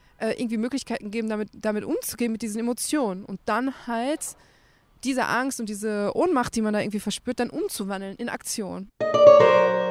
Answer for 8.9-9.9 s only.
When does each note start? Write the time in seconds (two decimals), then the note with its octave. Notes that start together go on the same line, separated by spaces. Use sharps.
9.00 D#5
9.14 D5
9.27 C#5
9.39 F#3 A#4 C5